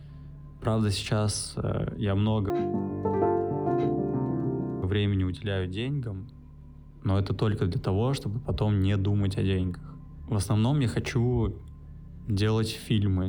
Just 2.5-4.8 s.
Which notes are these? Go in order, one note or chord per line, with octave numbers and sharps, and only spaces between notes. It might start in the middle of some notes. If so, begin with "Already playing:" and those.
Already playing: D3 F4
G2
G2
G1
G1 A4
G4
G3 F4 A4
G3
D3
C3 F4
D2
G3
C3
E3
C3
G3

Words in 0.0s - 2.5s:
Правда, сейчас э, я много